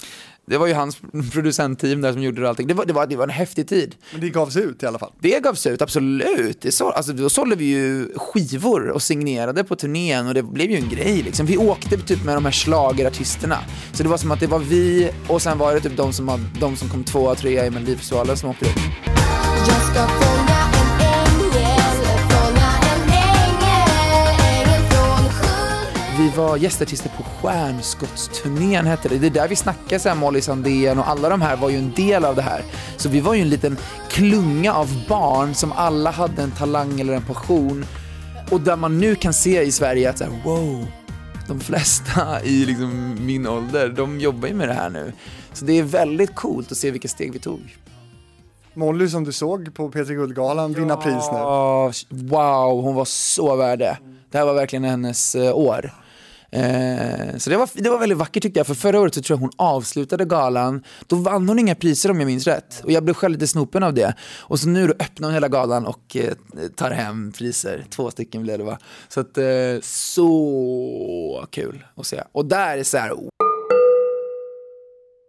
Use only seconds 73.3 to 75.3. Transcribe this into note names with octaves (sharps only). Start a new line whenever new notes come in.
A4
B4